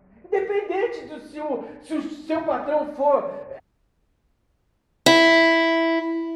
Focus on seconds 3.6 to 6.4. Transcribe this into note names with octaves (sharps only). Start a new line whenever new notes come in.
E4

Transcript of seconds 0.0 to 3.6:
Independente do se o, se o seu patrão for,